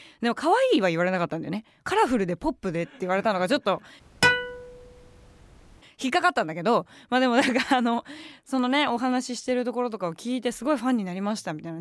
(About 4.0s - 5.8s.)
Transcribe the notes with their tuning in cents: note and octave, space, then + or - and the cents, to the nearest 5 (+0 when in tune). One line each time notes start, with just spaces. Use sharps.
B4 +0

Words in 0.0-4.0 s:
でも可愛いは言われなかったんだよね。カラフルでポップでって言われたのがちょっと